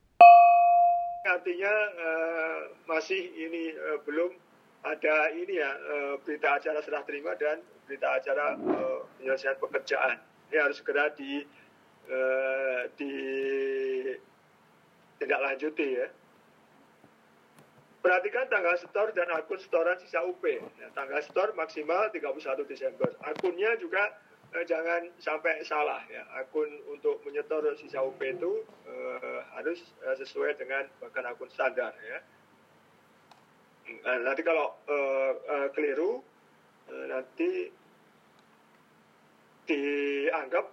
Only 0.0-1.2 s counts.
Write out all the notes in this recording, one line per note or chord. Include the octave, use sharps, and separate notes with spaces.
F5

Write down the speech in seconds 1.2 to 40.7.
artinya uh, masih ini uh, belum ada ini ya uh, berita acara serah terima dan berita acara uh, penyelesaian pekerjaan. Ini harus segera di uh, di tidak lanjuti ya Perhatikan tanggal setor dan akun setoran sisa UP. Ya, tanggal setor maksimal 31 Desember. Akunnya juga eh, jangan sampai salah ya. Akun untuk menyetor sisa UP itu eh, harus eh, sesuai dengan bahkan akun standar ya. Nah, nanti kalau eh, eh, keliru eh, nanti dianggap